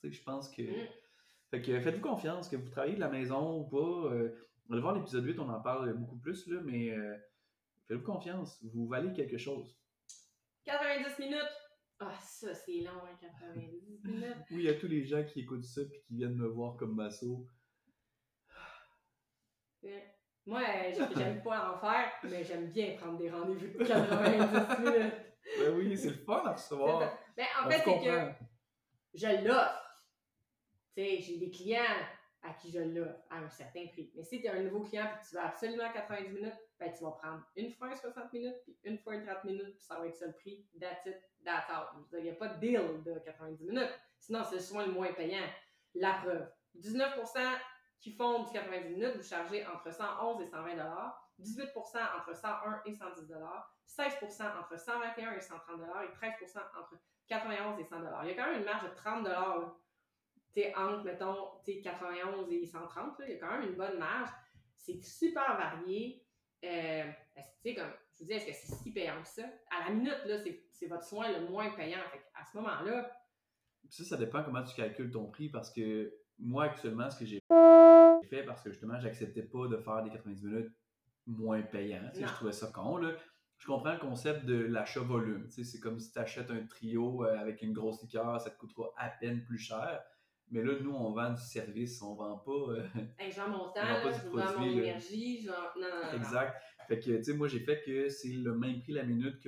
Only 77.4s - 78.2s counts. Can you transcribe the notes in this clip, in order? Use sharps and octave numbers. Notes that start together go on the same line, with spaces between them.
E4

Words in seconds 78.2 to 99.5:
fait, parce que justement, j'acceptais pas de faire des 90 minutes moins payants. Je trouvais ça con. Là. Je comprends le concept de l'achat volume. C'est comme si tu achètes un trio euh, avec une grosse liqueur, ça te coûtera à peine plus cher. Mais là, nous, on vend du service, on vend pas. euh, hey, vends mon temps, pas vends mon produit, là. énergie. Non, non, non, exact. Fait que, tu sais, moi, j'ai fait que c'est le même prix la minute que